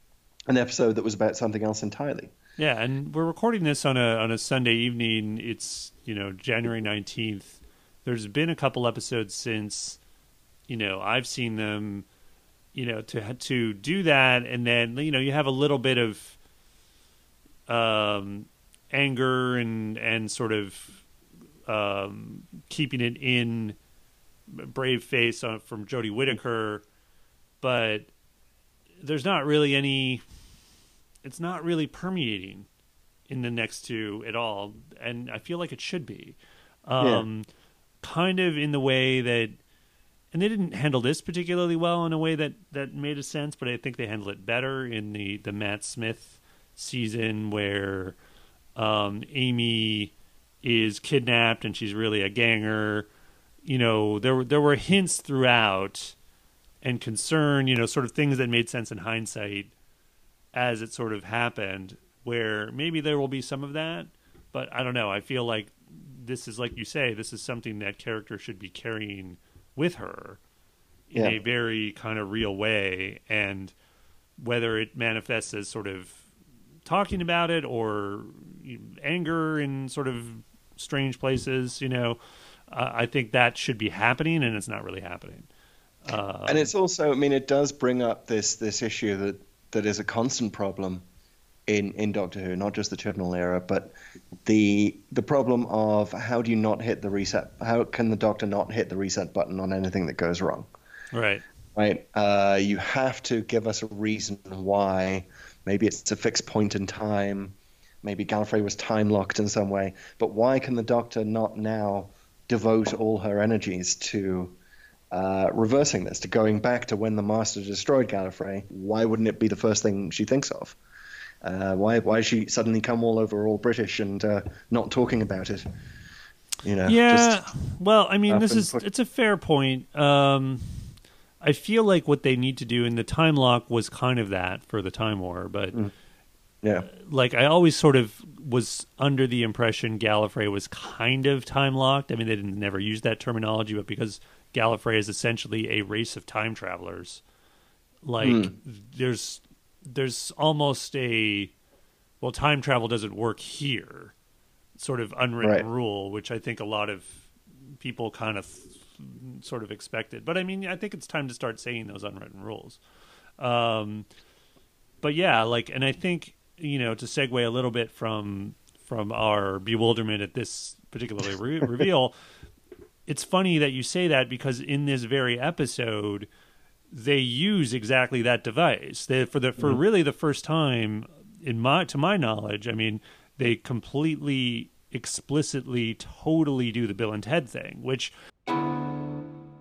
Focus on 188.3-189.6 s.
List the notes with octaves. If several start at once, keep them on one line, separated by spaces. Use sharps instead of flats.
D2 B3 E4 F#5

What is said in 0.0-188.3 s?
an episode that was about something else entirely. Yeah, and we're recording this on a on a Sunday evening. It's you know January nineteenth. There's been a couple episodes since, you know, I've seen them. You know, to to do that, and then you know you have a little bit of um, anger and and sort of um, keeping it in brave face on, from Jodie Whittaker, but there's not really any it's not really permeating in the next two at all, and I feel like it should be. Um, Kind of in the way that, and they didn't handle this particularly well in a way that that made a sense, but I think they handled it better in the the Matt Smith season where um, Amy is kidnapped and she's really a ganger. You know, there were there were hints throughout and concern, you know, sort of things that made sense in hindsight as it sort of happened, where maybe there will be some of that, but I don't know. I feel like this is like you say, this is something that character should be carrying with her in Yeah. a very kind of real way, and whether it manifests as sort of talking about it or anger in sort of strange places, you know, uh, I think that should be happening, and it's not really happening. Uh, and it's also, I mean, it does bring up this this issue that that is a constant problem in in Doctor Who, not just the Chibnall era, but the the problem of how do you not hit the reset? How can the Doctor not hit the reset button on anything that goes wrong? right. Right? Uh, you have to give us a reason why. Maybe it's a fixed point in time. Maybe Gallifrey was time locked in some way. But why can the Doctor not now devote all her energies to uh, reversing this, to going back to when the Master destroyed Gallifrey? Why wouldn't it be the first thing she thinks of? Uh, why why has she suddenly come all over all British and uh, not talking about it? You know, Yeah. just- well, I mean, this is push- it's a fair point. Um, I feel like what they need to do in the time lock was kind of that for the time war, but yeah, like I always sort of was under the impression Gallifrey was kind of time locked. I mean, they didn't never use that terminology, but because Gallifrey is essentially a race of time travelers, like there's there's almost a well, time travel doesn't work here, sort of unwritten Right. rule, which I think a lot of people kind of sort of expected. But I mean, I think it's time to start saying those unwritten rules. Um, but yeah, like, and I think you know to segue a little bit from from our bewilderment at this particular re- reveal, it's funny that you say that because in this very episode, they use exactly that device. They for the for mm-hmm. really the first time in my to my knowledge, I mean, they completely explicitly totally do the Bill and Ted thing, which